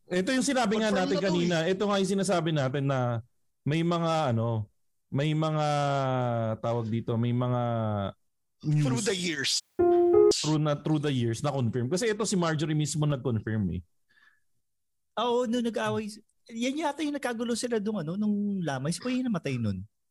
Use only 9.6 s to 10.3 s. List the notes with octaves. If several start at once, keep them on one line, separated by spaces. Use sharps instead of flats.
F4
G#4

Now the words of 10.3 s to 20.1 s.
through na through the years na confirm. Kasi ito si Marjorie mismo nag-confirm eh. Oo, nung nag-away, yan yata yung nagkagulo sila nung ano, nung lamay. Si yung namatay nun.